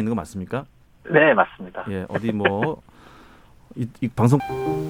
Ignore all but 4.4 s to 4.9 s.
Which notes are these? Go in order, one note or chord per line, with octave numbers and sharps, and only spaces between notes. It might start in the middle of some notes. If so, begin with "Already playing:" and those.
Already playing: G5
C3
D#3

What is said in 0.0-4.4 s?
있는 거 맞습니까? 네, 맞습니다. 예, 어디 뭐 이, 이 방송